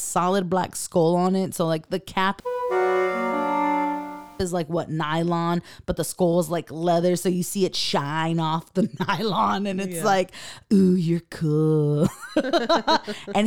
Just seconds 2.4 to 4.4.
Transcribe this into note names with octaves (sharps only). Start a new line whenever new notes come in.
B4
F#3 F#4 D5 F5
A#3
D4